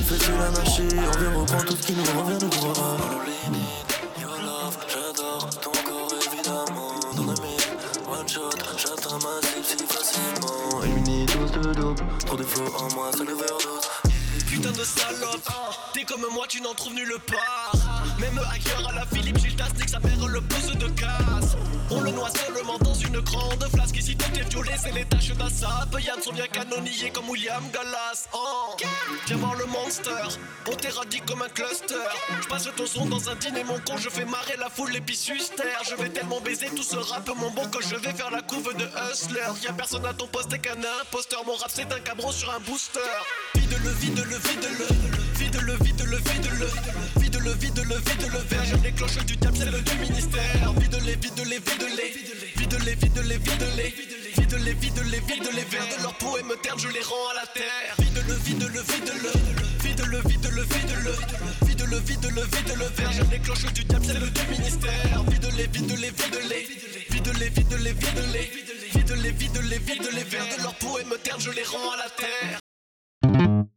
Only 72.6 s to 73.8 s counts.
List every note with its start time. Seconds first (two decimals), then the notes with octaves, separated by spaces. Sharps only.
73.23 C3
73.29 G2
73.34 C3
73.39 F3
73.44 G#2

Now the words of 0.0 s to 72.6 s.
feux sur l'anarchie On vient reprendre tout ce qui nous revient de droit j'atteins ma cible si facilement. Éliminé dose de dope Trop de en moi, c'est le verre Putain de salope, t'es comme moi, tu n'en trouves nulle part. Même hacker à la Philippe Gildas, nique sa mère le pouce de casse. On le noie seulement dans une grande flasque. Ici tout est violet, c'est les taches d'un sap. Yann sont bien canonniers comme William Gallas. Oh. Viens voir le monster, on t'éradique comme un cluster. Je passe ton son dans un dîner, mon con, je fais marrer la foule, les pissuster. Je vais tellement baiser tout ce rap, mon bon, que je vais faire la couve de hustler. Y'a personne à ton poste, t'es qu'un imposteur. Mon rap, c'est un cabron sur un booster. Vide-le, vide-le, vide-le. Vide-le, vide-le, vide-le. Vide-le, vide-le, vide-le. Verge les cloches du diable, c'est le du ministère. Vide-les, vide-les, vide-les. Vide-les, vide-les, vide-les. Vide-les, vide-les, vide-les. Vers de leur peau et me terre, je les rends à la terre. Vide-le, vide-le, vide-le. Vide-le, vide-le, vide-le. Vide-le, vide-le, vide-le. Verge les cloches du diable, c'est le du ministère. Vide-les, vide-les, vide-les. Vide-les, vide-les, vide-les. Vide-les, vide-les, vide-les. Vers de leur peau et me terre, je les rends à la terre.